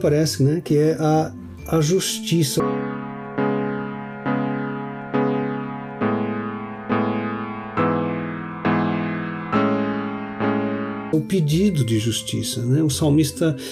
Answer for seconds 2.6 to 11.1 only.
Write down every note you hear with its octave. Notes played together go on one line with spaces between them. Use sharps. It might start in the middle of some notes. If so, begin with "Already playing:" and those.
Already playing: C#3 G#3 B3 C#6
C#3 G#3 B3
C#3 G#3 B3
C#3 G#3 B3
A2 G#3 B3
A2 G#3 B3
G#2 E3 B3 E6
G#2 E3 B3
A2 G#3 C#4 E6
A2 G#3 C#4